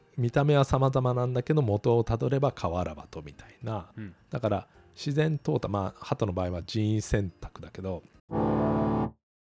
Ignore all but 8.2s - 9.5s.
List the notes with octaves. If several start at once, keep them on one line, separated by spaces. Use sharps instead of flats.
D2 A2 C3 E3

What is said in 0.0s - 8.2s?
見た目はさまざまなんだけど元をたどれば瓦鳩みたいな。うん。だから自然淘汰まあ鳩の場合は人為選択だけど